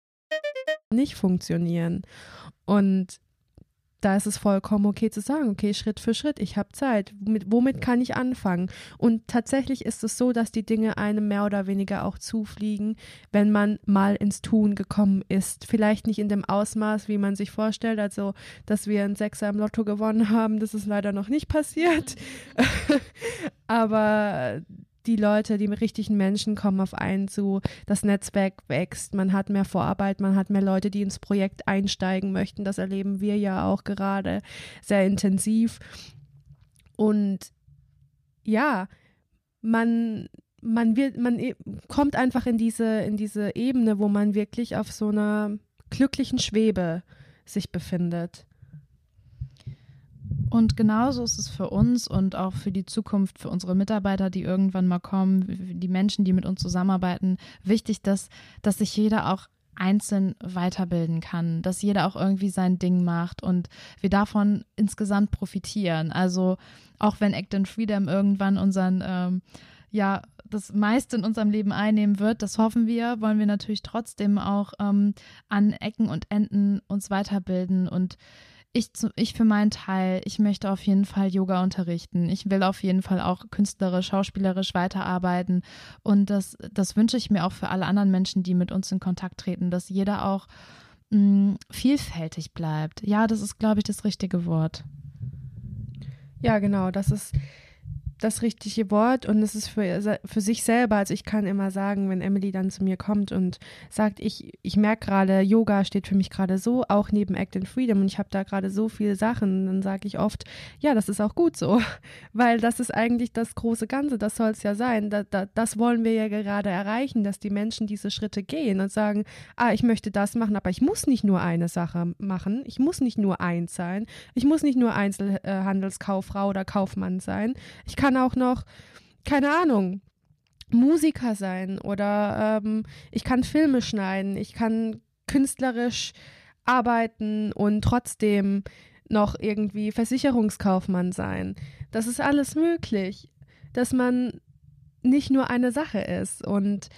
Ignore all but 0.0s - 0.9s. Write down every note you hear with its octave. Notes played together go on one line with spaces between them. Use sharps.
D#5
D5
C5
D#5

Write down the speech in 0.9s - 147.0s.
nicht funktionieren. Und da ist es vollkommen okay zu sagen, okay, Schritt für Schritt, ich habe Zeit, womit, womit kann ich anfangen? Und tatsächlich ist es so, dass die Dinge einem mehr oder weniger auch zufliegen, wenn man mal ins Tun gekommen ist. Vielleicht nicht in dem Ausmaß, wie man sich vorstellt, also dass wir ein Sechser im Lotto gewonnen haben, das ist leider noch nicht passiert. Aber die Leute, die richtigen Menschen kommen auf einen zu, das Netzwerk wächst, man hat mehr Vorarbeit, man hat mehr Leute, die ins Projekt einsteigen möchten. Das erleben wir ja auch gerade sehr intensiv. Und ja, man man wird man e, kommt einfach in diese in diese Ebene, wo man wirklich auf so einer glücklichen Schwebe sich befindet. Und genauso ist es für uns und auch für die Zukunft, für unsere Mitarbeiter, die irgendwann mal kommen, die Menschen, die mit uns zusammenarbeiten, wichtig, dass, dass sich jeder auch einzeln weiterbilden kann, dass jeder auch irgendwie sein Ding macht und wir davon insgesamt profitieren. Also auch wenn Act in Freedom irgendwann unseren, ähm, ja, das meiste in unserem Leben einnehmen wird, das hoffen wir, wollen wir natürlich trotzdem auch ähm, an Ecken und Enden uns weiterbilden und ich, ich für meinen Teil, ich möchte auf jeden Fall Yoga unterrichten. Ich will auf jeden Fall auch künstlerisch, schauspielerisch weiterarbeiten. Und das, das wünsche ich mir auch für alle anderen Menschen, die mit uns in Kontakt treten, dass jeder auch mh, mm, vielfältig bleibt. Ja, das ist, glaube ich, das richtige Wort. Ja, genau. Das ist das richtige Wort und es ist für, für sich selber. Also ich kann immer sagen, wenn Emily dann zu mir kommt und sagt, ich, ich merke gerade, Yoga steht für mich gerade so, auch neben Act in Freedom und ich habe da gerade so viele Sachen, dann sage ich oft, ja, das ist auch gut so, weil das ist eigentlich das große Ganze, das soll es ja sein. Da, da, das wollen wir ja gerade erreichen, dass die Menschen diese Schritte gehen und sagen, ah, ich möchte das machen, aber ich muss nicht nur eine Sache machen, ich muss nicht nur eins sein, ich muss nicht nur Einzelhandelskauffrau oder Kaufmann sein, ich kann kann auch noch, keine Ahnung, Musiker sein oder ähm, ich kann Filme schneiden, ich kann künstlerisch arbeiten und trotzdem noch irgendwie Versicherungskaufmann sein. Das ist alles möglich, dass man nicht nur eine Sache ist und